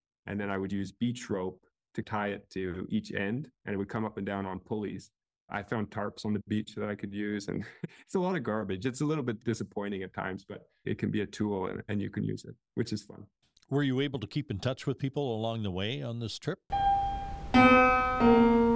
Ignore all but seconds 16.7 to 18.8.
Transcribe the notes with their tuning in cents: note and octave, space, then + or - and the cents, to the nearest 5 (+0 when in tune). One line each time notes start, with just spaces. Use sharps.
G5 +20
B3 +45
A#3 -5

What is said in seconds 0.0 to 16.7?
And then I would use beach rope to tie it to each end, and it would come up and down on pulleys. I found tarps on the beach that I could use, and it's a lot of garbage. It's a little bit disappointing at times, but it can be a tool and, and you can use it, which is fun. Were you able to keep in touch with people along the way on this trip,